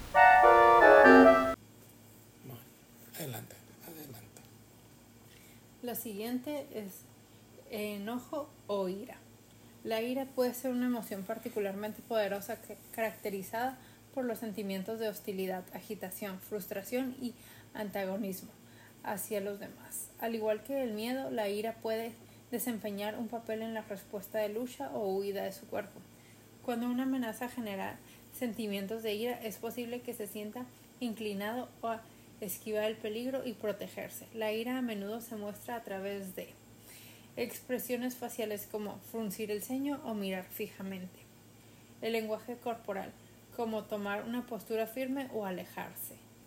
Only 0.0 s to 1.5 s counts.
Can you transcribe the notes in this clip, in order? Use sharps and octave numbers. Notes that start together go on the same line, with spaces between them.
D5 F5 F#5 A5 A#5
F4 A#4 B4 D5
D#4 G#4 C#5 E5 F#5 A5
F#2 C4 G4
E5